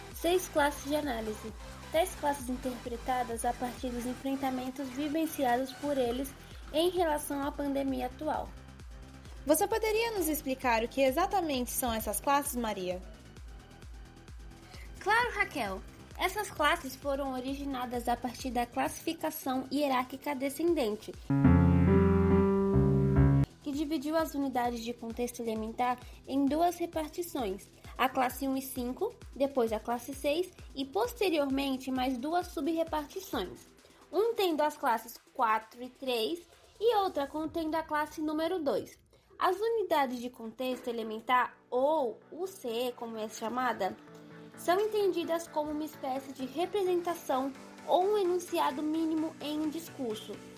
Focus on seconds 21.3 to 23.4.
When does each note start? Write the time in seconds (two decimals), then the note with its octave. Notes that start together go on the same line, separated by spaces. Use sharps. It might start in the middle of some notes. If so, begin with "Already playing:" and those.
Already playing: C#3
21.44 F2
21.87 G3
22.30 G3
22.73 C#2
23.16 C#2